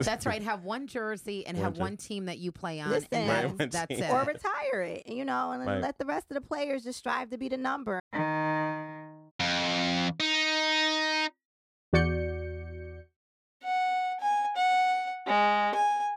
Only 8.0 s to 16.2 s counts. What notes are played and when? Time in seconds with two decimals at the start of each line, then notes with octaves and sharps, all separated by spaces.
8.14 D#3
9.40 F2
10.20 D#4
11.93 E2 F#4 D5 G6 C#7
13.64 F#5
14.20 G#5
14.57 F#5
15.27 G#3
15.75 G#5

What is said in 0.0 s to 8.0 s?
That's right. Have one jersey and One have jersey. one team that you play on. Listen. and Right, that's, team. it. or retire it, you know, and Right. let the rest of the players just strive to be the number.